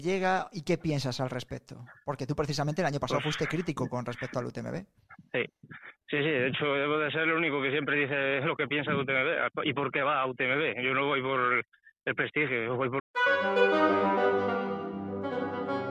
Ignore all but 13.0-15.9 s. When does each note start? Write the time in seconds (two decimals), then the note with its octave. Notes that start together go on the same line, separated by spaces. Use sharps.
13.15 B4
13.26 G2 C#5
13.41 G3
13.57 G3 B4
13.71 G2 D#4
13.87 G2
14.02 G3
14.17 G3 B3
14.32 G2
14.38 B3
14.47 G3 A#3
14.63 E3 B3
14.78 G2
14.93 G2
15.08 G3 B3
15.23 E3 C#4
15.31 B3
15.38 G2 C#4
15.53 G2 B3
15.68 B2 C#4